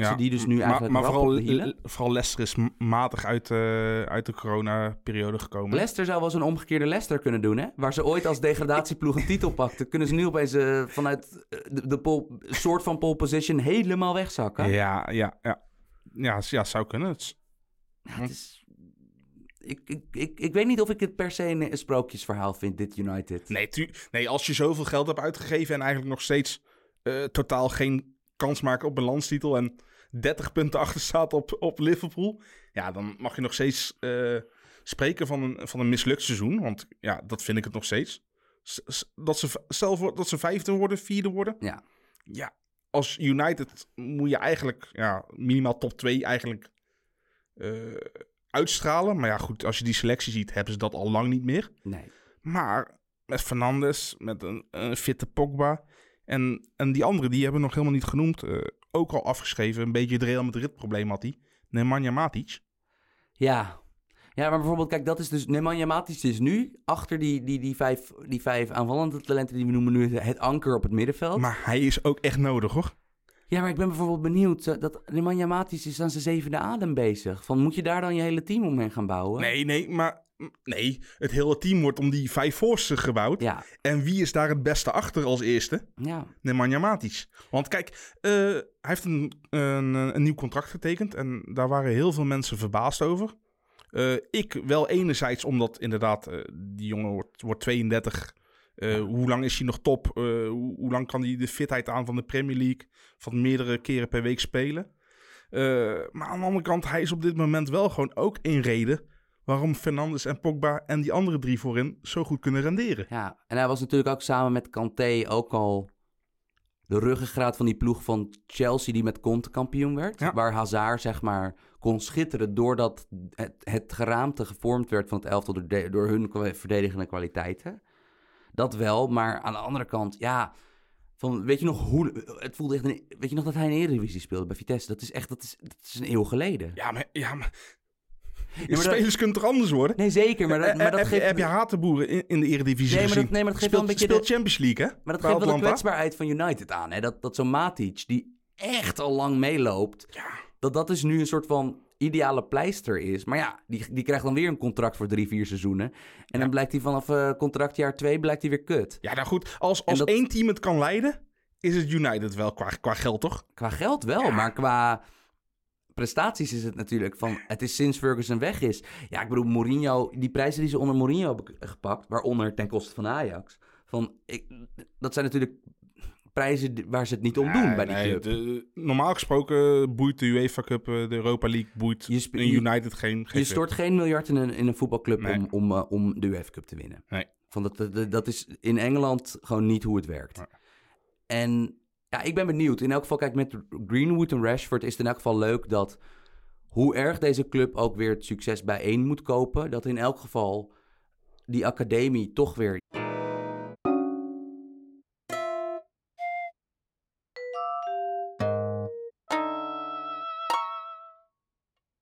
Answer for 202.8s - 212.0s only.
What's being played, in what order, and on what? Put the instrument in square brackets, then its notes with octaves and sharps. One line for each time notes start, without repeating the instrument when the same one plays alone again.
[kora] A#2 G#3 D5 [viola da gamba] E3 B4 [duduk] D#4
[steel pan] C#4 D4 F#4 F5 D#6
[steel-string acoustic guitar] F4 E5
[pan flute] F5
[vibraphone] B4
F5 D6 E6
G4 F5
[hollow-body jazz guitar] G#2 [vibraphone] A#4
[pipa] D3 D#4 [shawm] E5
[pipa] A#5 C#6